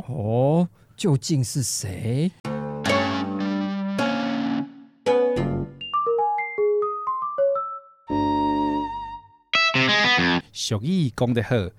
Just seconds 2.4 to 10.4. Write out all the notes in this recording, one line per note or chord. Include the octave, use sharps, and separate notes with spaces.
D2
G2 C#4 C#5 E5 G#5
G3
D3 A#3 C#4
B3 C#4 B4
F#1 G2 F4
F7
D6
A#4
G#5
C7
G#4
D#6
C6
D6
C#5
E6
G1 D2 A#5
E5
C3
G#3
B3
F2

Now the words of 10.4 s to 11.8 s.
俗语讲得好，